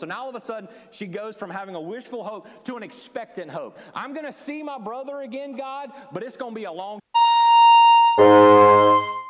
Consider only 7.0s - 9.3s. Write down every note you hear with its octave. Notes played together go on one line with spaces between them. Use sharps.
A#5
G#2 C6